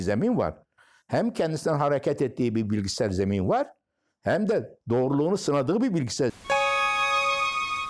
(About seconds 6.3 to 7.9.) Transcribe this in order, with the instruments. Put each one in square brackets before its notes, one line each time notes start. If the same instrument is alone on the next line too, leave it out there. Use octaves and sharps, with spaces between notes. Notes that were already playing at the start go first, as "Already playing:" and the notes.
[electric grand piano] C#5 G#5 [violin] C#6 D#6